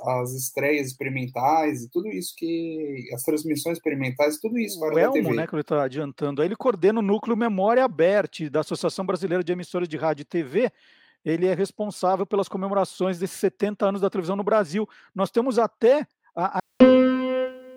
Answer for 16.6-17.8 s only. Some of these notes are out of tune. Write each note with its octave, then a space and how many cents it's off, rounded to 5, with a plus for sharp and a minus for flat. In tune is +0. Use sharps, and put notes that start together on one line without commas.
C4 -30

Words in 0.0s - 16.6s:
as estreias experimentais e tudo isso que. as transmissões experimentais, tudo isso. O Elmo, né, que ele está adiantando, ele coordena o núcleo Memória Aberta da Associação Brasileira de Emissoras de Rádio e TV. Ele é responsável pelas comemorações desses 70 anos da televisão no Brasil. Nós temos até a,